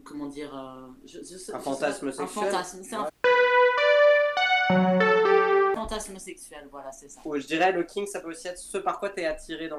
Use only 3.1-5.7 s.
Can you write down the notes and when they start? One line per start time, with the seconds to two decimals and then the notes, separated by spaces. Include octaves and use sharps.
3.24 B4
3.78 D5
4.37 F#5
4.70 F#3
5.00 A4
5.25 G4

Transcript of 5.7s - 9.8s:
fantasme sexuel, voilà, c'est ça. Ou je dirais le king ça peut aussi être ce par quoi t'es attiré dans